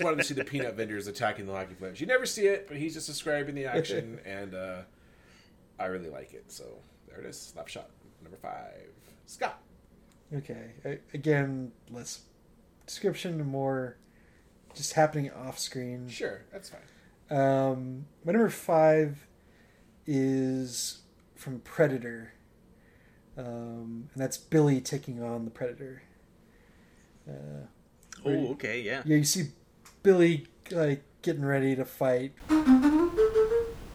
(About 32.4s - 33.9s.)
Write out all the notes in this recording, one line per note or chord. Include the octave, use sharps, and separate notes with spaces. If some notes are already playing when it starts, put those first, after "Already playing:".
D#4
C4
D4
D#4
F4
A4
A4
A#4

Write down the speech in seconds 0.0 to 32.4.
wanted to see the peanut vendors attacking the hockey players. You never see it, but he's just describing the action, and uh, I really like it. So there it is, Slapshot number five. Scott. Okay. I, again, less description, more just happening off screen. Sure, that's fine. Um, my number five is from Predator, um, and that's Billy taking on the Predator. Uh, Oh, okay, yeah. yeah, you see Billy like getting ready to fight,